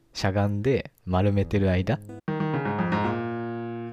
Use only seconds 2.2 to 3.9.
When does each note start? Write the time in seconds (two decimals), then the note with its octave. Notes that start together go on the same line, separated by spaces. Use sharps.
2.28 D#3
2.40 D#3
2.54 C#3
2.65 G#2
2.79 F2
2.92 G#2
3.04 A#2